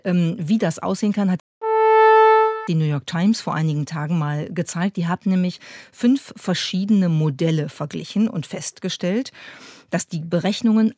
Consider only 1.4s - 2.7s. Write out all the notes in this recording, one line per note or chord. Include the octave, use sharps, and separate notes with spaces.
A4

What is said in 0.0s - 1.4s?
ähm, wie das aussehen kann, hat